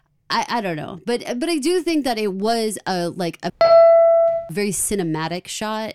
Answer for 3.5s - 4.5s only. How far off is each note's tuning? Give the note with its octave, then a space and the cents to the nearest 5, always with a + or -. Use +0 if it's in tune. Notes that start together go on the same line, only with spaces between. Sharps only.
E5 +20